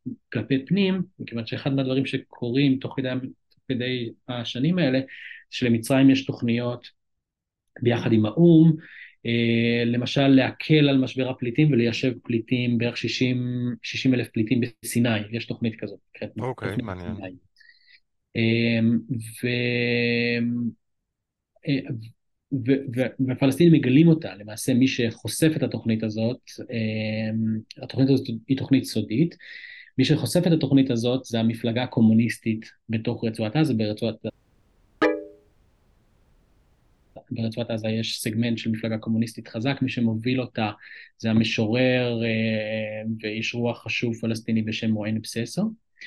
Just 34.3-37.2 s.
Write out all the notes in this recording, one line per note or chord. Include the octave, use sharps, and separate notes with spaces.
D#4 G#4 A4 B4 D5